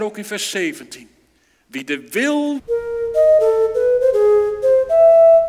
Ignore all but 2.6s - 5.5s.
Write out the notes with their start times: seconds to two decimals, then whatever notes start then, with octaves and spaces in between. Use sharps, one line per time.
2.68 A#4
3.15 D#5
3.40 A4
3.75 B4
4.01 C5
4.13 G#4
4.63 C5
4.89 E5